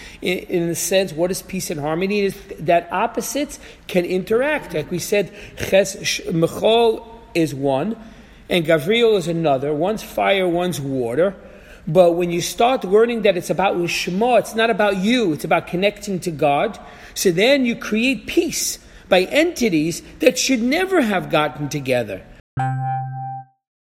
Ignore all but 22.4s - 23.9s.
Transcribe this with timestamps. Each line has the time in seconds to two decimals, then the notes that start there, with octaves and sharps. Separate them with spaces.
22.57 C3 G5